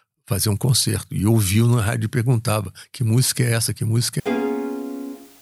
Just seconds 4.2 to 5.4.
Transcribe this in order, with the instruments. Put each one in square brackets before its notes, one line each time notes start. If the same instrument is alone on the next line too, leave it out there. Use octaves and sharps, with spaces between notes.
[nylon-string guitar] A#3 B3 C#4 F4 G#4 F5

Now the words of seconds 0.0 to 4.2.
fazer um concerto e ouviu na rádio e perguntava que música é essa, que música